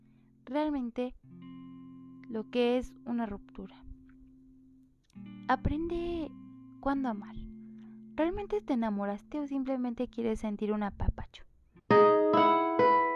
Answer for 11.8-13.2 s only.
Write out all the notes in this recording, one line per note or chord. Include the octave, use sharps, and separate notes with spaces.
D#4 G#4 D#5
E4 F#5
B4